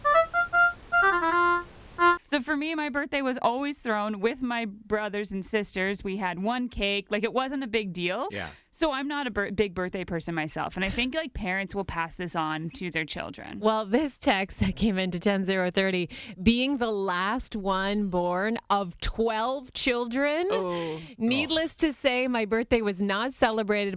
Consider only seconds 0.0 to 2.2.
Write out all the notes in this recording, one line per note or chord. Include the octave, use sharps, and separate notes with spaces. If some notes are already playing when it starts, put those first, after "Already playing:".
D5
E5
F5
F5
F5
G4
F4
E4
F4
F4